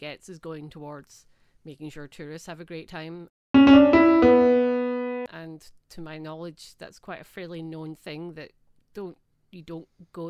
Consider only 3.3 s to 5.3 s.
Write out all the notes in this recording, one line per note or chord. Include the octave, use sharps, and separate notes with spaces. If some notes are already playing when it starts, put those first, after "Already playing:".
C#4
C#4
D4
E4
B3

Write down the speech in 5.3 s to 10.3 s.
And to my knowledge, that's quite a fairly known thing that don't you don't go